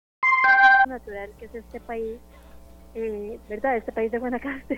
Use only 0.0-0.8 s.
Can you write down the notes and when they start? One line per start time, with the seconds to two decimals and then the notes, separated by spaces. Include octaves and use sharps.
0.23 C6
0.44 G5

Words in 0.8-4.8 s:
natural que es este país, eh, ¿verdad? Este país de Guanacaste,